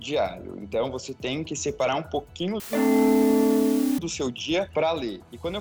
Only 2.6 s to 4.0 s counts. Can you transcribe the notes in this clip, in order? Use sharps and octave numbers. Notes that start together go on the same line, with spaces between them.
A3 C4 D4 D5